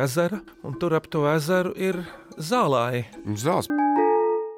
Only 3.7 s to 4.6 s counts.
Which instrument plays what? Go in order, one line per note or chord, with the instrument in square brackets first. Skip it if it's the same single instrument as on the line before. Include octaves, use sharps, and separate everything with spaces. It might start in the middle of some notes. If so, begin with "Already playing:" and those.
Already playing: [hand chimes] D4
G#5
F4 A4 A#5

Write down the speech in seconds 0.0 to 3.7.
ezera, un tur ap to ezeru ir zālāji. Zāles